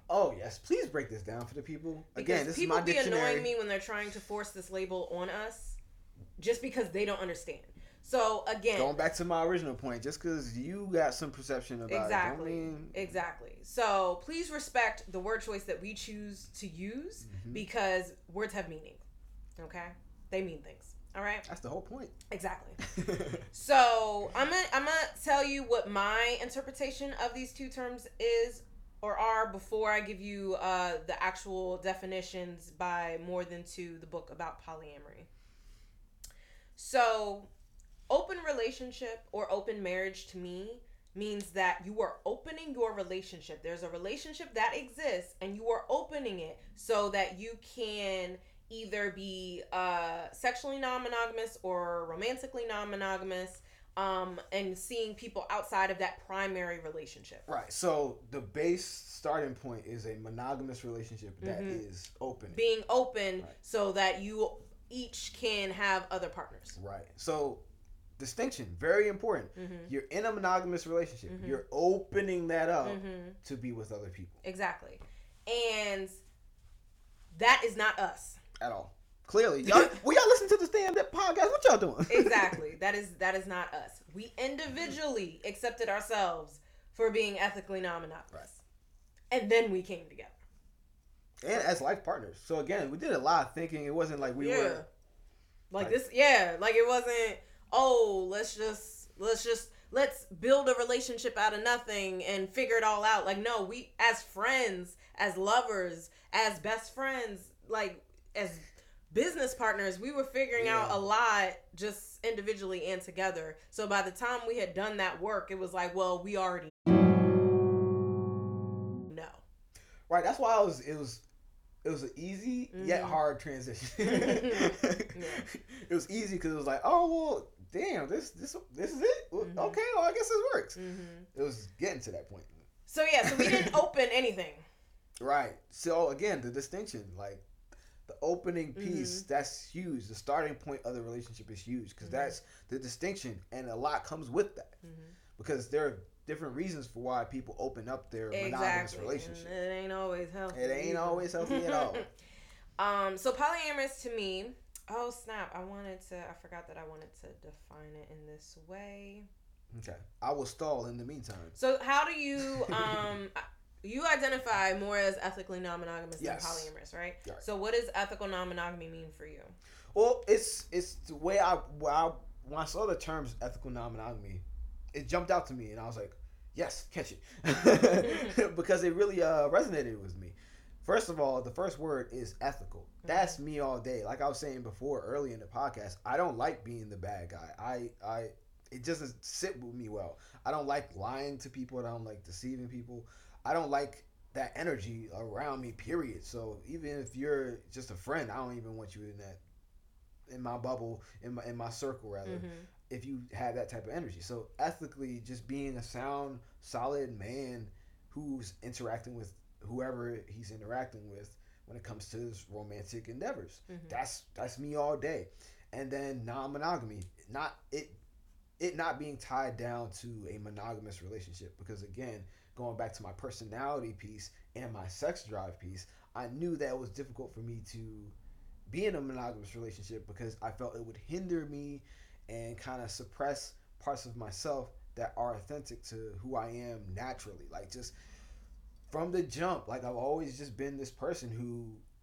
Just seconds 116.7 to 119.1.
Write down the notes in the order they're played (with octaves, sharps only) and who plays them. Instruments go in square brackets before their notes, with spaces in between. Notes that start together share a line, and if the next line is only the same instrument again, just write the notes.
[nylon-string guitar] G#2 B2 F#3 G3 E4